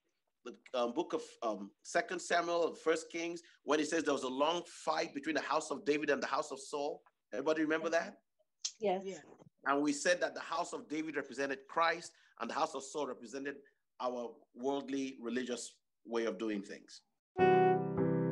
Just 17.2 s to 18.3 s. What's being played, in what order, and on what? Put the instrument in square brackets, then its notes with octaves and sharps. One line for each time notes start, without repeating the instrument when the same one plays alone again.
[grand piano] C3 E3 G3 [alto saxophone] F#4
[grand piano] C3 E3 G3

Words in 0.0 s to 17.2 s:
the um, book of um, Second Samuel, First Kings, when it says there was a long fight between the house of David and the house of Saul. Everybody remember that? Yes. Yeah. And we said that the house of David represented Christ and the house of Saul represented our worldly religious way of doing things